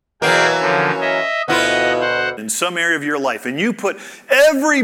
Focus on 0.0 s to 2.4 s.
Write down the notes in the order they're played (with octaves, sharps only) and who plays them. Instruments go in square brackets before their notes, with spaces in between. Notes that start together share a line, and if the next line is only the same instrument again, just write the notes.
[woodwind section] B2 [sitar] E3 F#3 A#3 [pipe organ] G#4 F5 G5
[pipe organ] D3 F3 [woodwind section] C#4 A#4 C#5
[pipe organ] D#5 E5
[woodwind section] D2 B2 [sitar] B3 E4 F4 [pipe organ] D#5 F#5
[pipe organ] C5 F#5